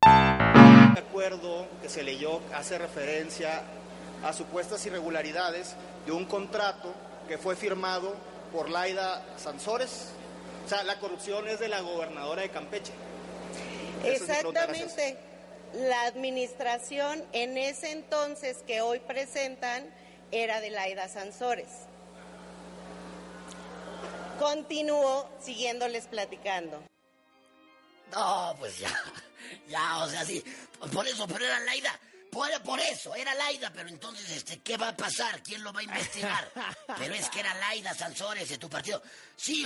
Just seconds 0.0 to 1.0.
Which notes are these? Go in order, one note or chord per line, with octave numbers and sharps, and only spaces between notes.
C2 A5
A1
A#2 C#3 G#3 A#3